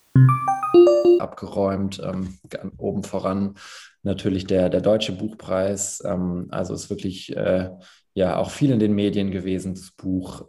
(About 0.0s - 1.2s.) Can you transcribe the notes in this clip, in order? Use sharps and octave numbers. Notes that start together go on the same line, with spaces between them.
C3
D6
G5
D#6
F4
D5
F4